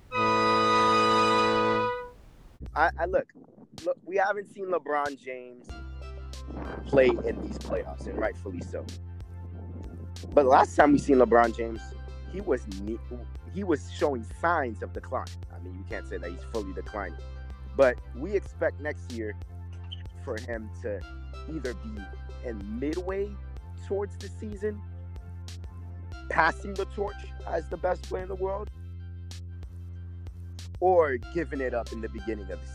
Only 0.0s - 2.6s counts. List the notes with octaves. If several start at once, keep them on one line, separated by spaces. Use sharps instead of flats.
A2 B4 B5 D#6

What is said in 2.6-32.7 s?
I, I look, look, we haven't seen LeBron James play in these playoffs, and rightfully so. But last time we seen LeBron James, he was ne- he was showing signs of decline. I mean, you can't say that he's fully declining, but we expect next year for him to either be in midway towards the season, passing the torch as the best player in the world, or giving it up in the beginning of